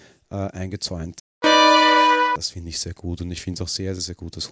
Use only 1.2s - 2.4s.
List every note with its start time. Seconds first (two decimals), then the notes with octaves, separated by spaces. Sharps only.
1.44 D#4 B4 D5